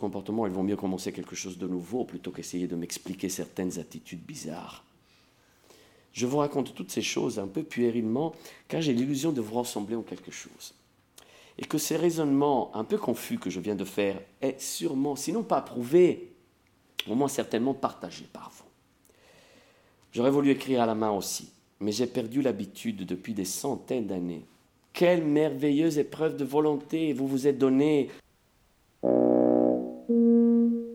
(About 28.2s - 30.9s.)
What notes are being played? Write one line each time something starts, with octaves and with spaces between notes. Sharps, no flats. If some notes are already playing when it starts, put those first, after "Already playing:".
B1
A#3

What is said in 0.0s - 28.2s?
comportement. Il vaut mieux commencer quelque chose de nouveau plutôt qu'essayer de m'expliquer certaines attitudes bizarres. Je vous raconte toutes ces choses un peu puérilement, car j'ai l'illusion de vous ressembler en quelque chose. Et que ces raisonnements un peu confus que je viens de faire est sûrement, sinon pas approuvé, au moins certainement partagé par vous. J'aurais voulu écrire à la main aussi, mais j'ai perdu l'habitude depuis des centaines d'années. Quelle merveilleuse épreuve de volonté vous vous êtes donnée